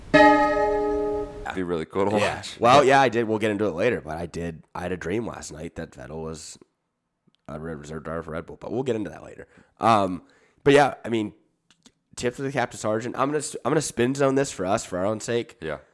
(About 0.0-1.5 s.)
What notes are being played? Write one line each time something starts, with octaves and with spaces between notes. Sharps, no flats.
D4 G#4 D#5